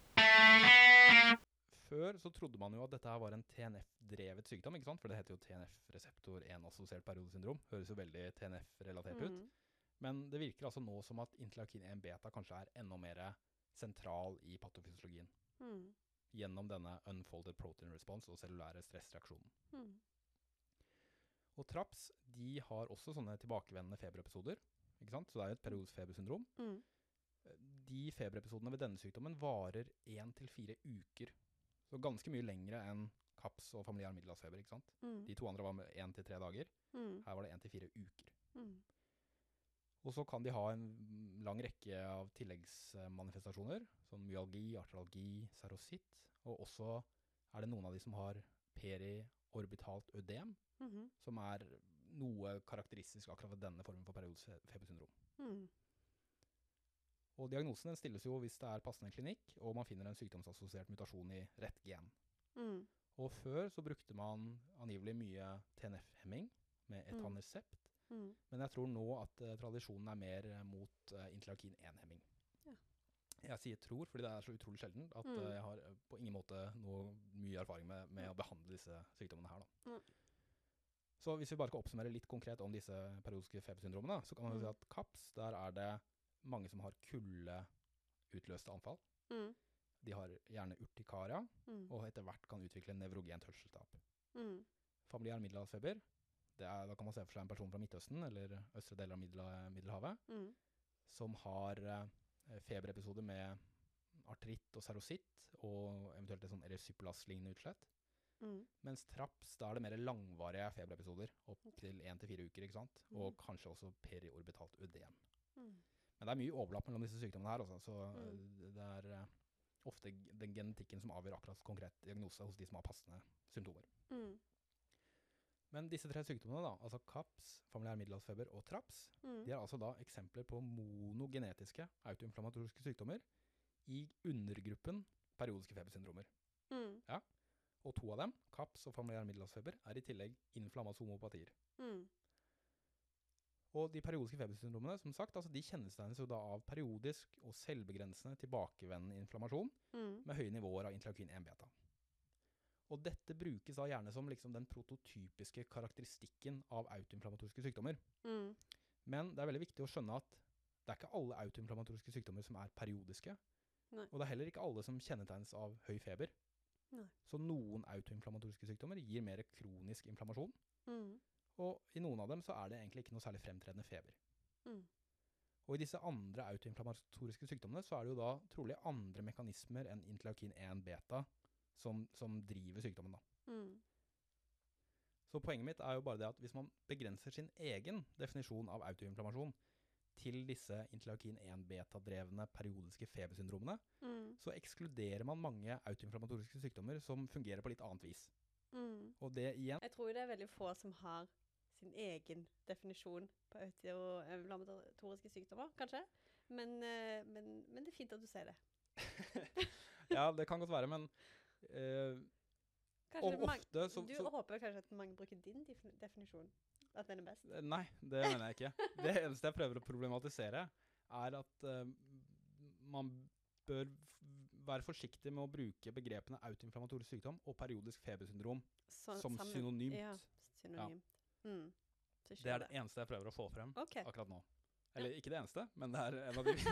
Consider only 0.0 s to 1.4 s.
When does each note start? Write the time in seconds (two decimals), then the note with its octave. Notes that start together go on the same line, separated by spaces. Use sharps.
0.18 A3
0.63 B3
1.09 A#3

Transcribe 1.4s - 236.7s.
før så trodde man jo at dette her var en TNF-drevet sykdom, ikke sant? For det heter jo TNF-reseptor 1-assosiert periodesyndrom. Høres jo veldig TNF-relatert ut. Mm. Men det virker altså nå som at interleukin 1-beta kanskje er enda mer sentral i patofysiologien. Mm. Gjennom denne unfolded protein response og cellulære stressreaksjonen. Mm. Og TRAPS de har også sånne tilbakevendende feberepisoder. Ikke sant? Så det er jo et periodisk febersyndrom. Mm. De feberepisodene ved denne sykdommen varer én til fire uker. Så ganske mye lengre enn KAPS og familiær middelhavsfeber. ikke sant? Mm. De to andre var én til tre dager. Mm. Her var det én til fire uker. Mm. Og så kan de ha en lang rekke av tilleggsmanifestasjoner, som myalgi, artralgi, serositt. Og også er det noen av de som har periorbitalt ødem, -hmm. som er noe karakteristisk akkurat ved denne formen for periodisk febersyndrom. Mm. Og diagnosen den stilles jo hvis det er passende klinikk, og man finner en sykdomsassosiert mutasjon i rett gen. Mm. Og før så brukte man angivelig mye TNF-hemming med Mm. etanercept, Mm. men jeg tror nå at uh, tradisjonen er mer eh, mot uh, interleukin 1-hemming. Ja. Jeg sier tror, fordi det er så utrolig sjelden at eh, jeg har eh, på ingen måte noe mye erfaring med, med å behandle disse sykdommene her. Da. Så hvis vi bare skal oppsummere litt konkret om disse periodiske febersyndromene, så kan man Mm. si at KAPS, der er det mange som har kuldeutløste anfall. Mm. De har gjerne urtikaria, Mm. og etter hvert kan utvikle nevrogent hørselstap. Mm. Familiær middelhavsfeber, er, da kan man se for seg en person fra Midtøsten eller østre deler av Middel Middelhavet, Mm. som har eh, feberepisoder med artritt og serositt, og eventuelt et sånn erysipelas-lignende utslett. Mm. Mens traps, da er det mer langvarige feberepisoder, opp til én til fire uker, ikke sant? Og kanskje også periorbitalt ødem. Mm. Men det er mye overlapp mellom disse sykdommene her, også, så Mm. eh, det er eh, ofte den genetikken som avgjør akkurat konkret diagnose hos de som har passende symptomer. Mm. Men disse tre sykdommene, da, altså KAPS, familiær middelhavsfeber og TRAPS, Mm. de er altså da eksempler på monogenetiske autoinflammatoriske sykdommer i undergruppen periodiske febersyndromer. Mm. Og to av dem, KAPS og familiær middelhavsfeber, er i tillegg inflammasomopatier. Mm. Og de periodiske febersyndromene som sagt, altså de kjennetegnes jo da av periodisk og selvbegrensende tilbakevendende inflammasjon Mm. med høye nivåer av interleukin 1-beta. Og dette brukes da gjerne som liksom den prototypiske karakteristikken av autoinflammatoriske sykdommer. Mm. Men det er veldig viktig å skjønne at det er ikke alle autoinflammatoriske sykdommer som er periodiske. Nei. Og det er heller ikke alle som kjennetegnes av høy feber. Nei. Så noen autoinflammatoriske sykdommer gir mer kronisk inflammasjon, Mm. og i noen av dem så er det egentlig ikke noe særlig fremtredende feber. Mm. Og i disse andre autoinflammatoriske sykdommene så er det jo da trolig andre mekanismer enn interleukin 1 beta som, som driver sykdommen. da. Mm. Så poenget mitt er jo bare det at hvis man begrenser sin egen definisjon av autoinflammasjon til disse interleukin 1-beta-drevne periodiske febersyndromene, Mm. Så ekskluderer man mange autoinflammatoriske sykdommer som fungerer på litt annet vis. Mm. Og det igjen Jeg tror det er veldig få som har sin egen definisjon på autoinflammatoriske sykdommer, kanskje. Men, eh, men, men det er fint at du sier det. Ja, det kan godt være, men uh, Og ofte så- Du så- håper kanskje at mange bruker din definisjon? At den er best? Nei, det mener jeg ikke. Det eneste jeg prøver å problematisere, er at uh, man bør være forsiktig med å bruke begrepene autoinflammatorisk sykdom og periodisk febersyndrom Så- som sammen- synonymt. Ja, synonymt. Mm. Det er det eneste jeg prøver å få frem okay. akkurat nå. Eller ikke det eneste, men det er en av de,